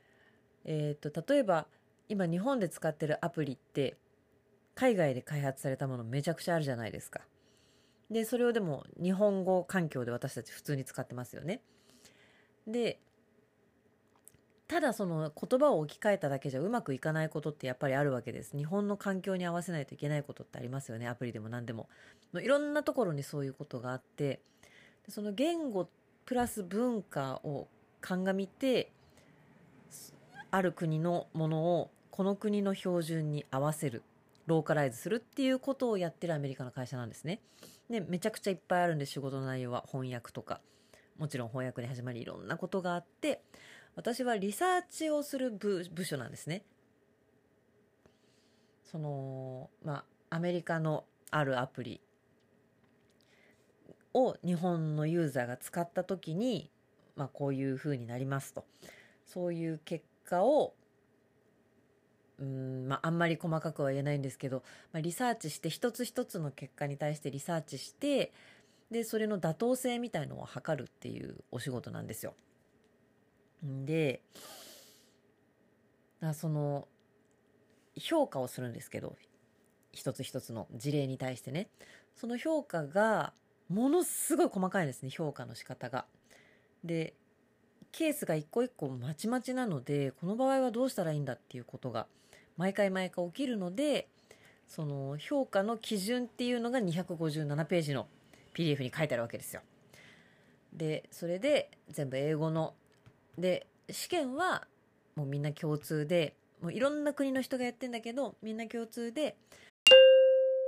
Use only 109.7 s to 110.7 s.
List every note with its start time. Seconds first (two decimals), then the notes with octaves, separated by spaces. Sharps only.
109.87 C5 F7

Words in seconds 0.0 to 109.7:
えっ、と、例えば、今日本で使ってるアプリって、海外で開発されたものめちゃくちゃあるじゃないですか。で、それをでも日本語環境で私たち普通に使ってますよね。で、ただその言葉を置き換えただけじゃうまくいかないことってやっぱりあるわけです。日本の環境に合わせないといけないことってありますよね。アプリでも何でも。いろんなところにそういうことがあって、その言語プラス文化を鑑みて、ある国のものをこの国の標準に合わせる。ローカライズするっていうことをやってるアメリカの会社なんですね。で、めちゃくちゃいっぱいあるんで仕事の内容は翻訳とか、もちろん翻訳に始まりいろんなことがあって、私はリサーチをする部部署なんですね。その、まあ、アメリカのあるアプリを日本のユーザーが使ったときに、まあ、こういう風になりますと。そういう結果を、うん、まあ、あんまり細かくは言えないんですけど、まあ、リサーチして一つ一つの結果に対してリサーチして、で、それの妥当性みたいのを測るっていうお仕事なんですよ。んで、あその、評価をするんですけど、一つ一つの事例に対してね。その評価が、ものすごい細かいですね、評価の仕方が。で、ケースが一個一個まちまちなので、この場合はどうしたらいいんだっていうことが、毎回毎回起きるので、その評価の基準っていうのが257ページの PDF に書いてあるわけですよ。で、それで全部英語ので、試験はもうみんな共通で、もういろんな国の人がやってんだけど、みんな共通で、